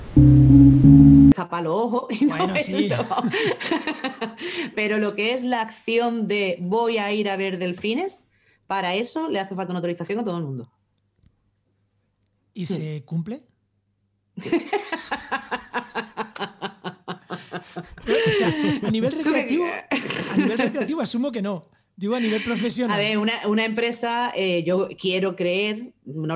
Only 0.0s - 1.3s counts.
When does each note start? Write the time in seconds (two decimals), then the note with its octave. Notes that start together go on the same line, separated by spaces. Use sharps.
0.17 C2 C3 D4
0.50 C#4
0.73 D4
0.83 D2 D3 C#4